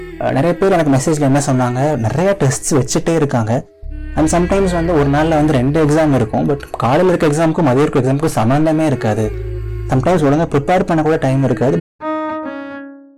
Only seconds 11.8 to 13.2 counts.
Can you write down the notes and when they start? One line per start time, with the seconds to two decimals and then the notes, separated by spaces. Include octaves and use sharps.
12.02 D#4
12.44 C#4